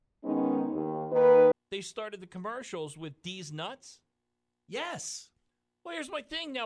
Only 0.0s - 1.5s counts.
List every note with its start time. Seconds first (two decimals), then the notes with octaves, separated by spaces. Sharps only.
0.24 D#3 G#3 B3 C#4 D#4
0.72 D#2
1.12 D#3 A#3 D#4 B4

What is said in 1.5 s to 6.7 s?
they started the commercials with D's nuts. Yes. Well, here's my thing now.